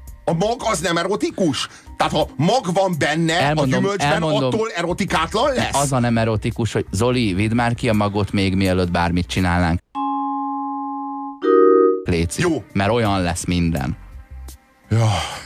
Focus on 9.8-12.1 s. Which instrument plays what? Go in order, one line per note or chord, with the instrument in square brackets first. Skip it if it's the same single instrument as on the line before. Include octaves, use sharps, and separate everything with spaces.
[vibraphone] C#4 G#5 C6
D4 E4 F#4 G4 A#4 D#6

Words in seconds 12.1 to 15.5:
Léci. Jó. Mert olyan lesz minden. Ja.